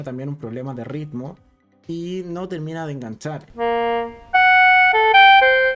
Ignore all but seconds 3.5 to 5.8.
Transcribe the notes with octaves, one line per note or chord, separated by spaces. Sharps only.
A#3
F#5
A4
G5
C5